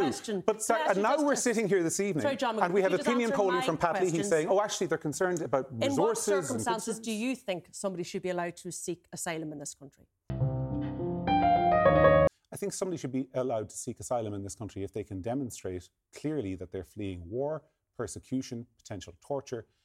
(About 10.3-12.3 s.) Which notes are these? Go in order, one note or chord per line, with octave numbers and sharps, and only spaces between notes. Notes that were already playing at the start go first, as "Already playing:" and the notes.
Already playing: C2
C3
G2
F3
G2 G5
F5
F3 F5
D#5
D#2 C#5
D#5
C#5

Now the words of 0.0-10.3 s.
Question? But sorry, and now we're sitting here this evening, sorry, John, and we have opinion polling from Pat Leahy saying, "Oh, actually, they're concerned about resources." In what circumstances do you think somebody should be allowed to seek asylum in this country?